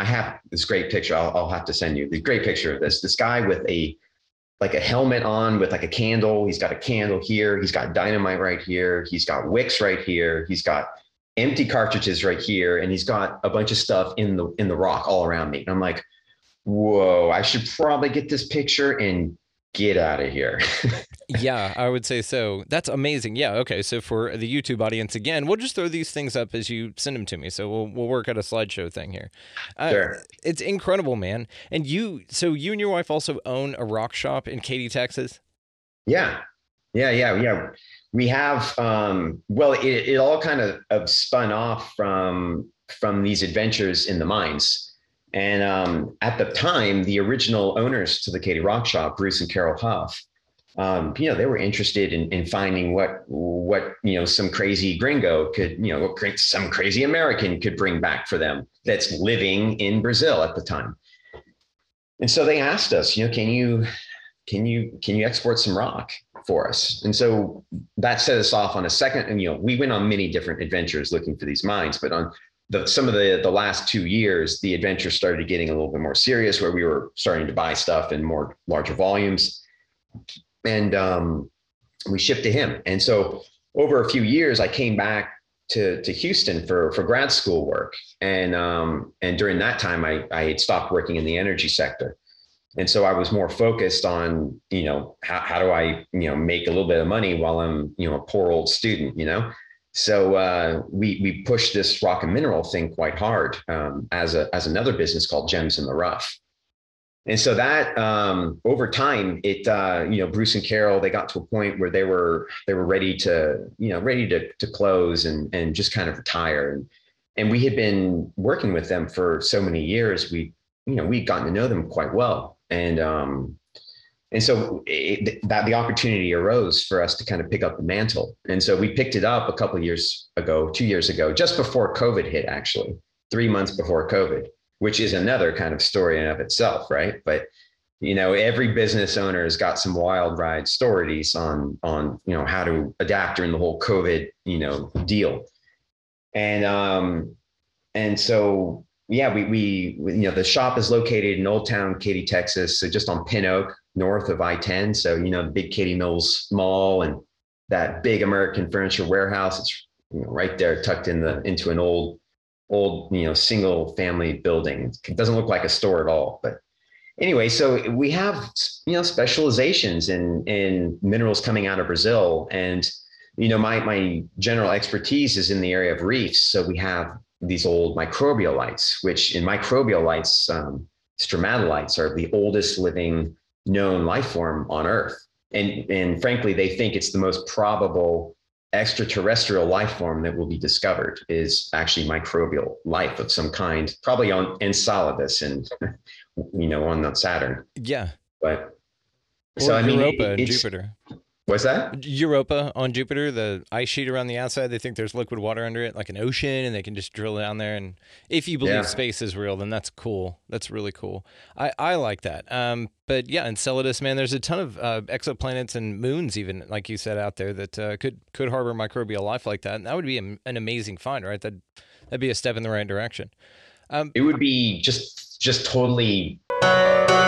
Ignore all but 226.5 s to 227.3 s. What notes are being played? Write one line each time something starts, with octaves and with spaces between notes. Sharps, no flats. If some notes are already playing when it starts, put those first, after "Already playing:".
Already playing: B4 C#5
F#3 C#5
D5
F#3 C#5